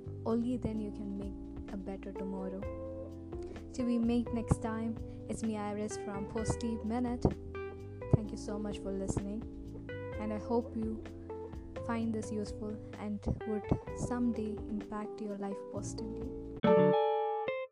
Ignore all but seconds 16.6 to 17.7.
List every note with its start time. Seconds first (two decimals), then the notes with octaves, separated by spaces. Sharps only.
16.64 F#3 G#3 A3 A4 D5
16.77 D3 F#3
16.93 G#5
17.48 C5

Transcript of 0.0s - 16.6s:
Only then you can make a better tomorrow. Till we meet next time, it's me Iris from Positive Minute. Thank you so much for listening, and I hope you find this useful and would someday impact your life positively.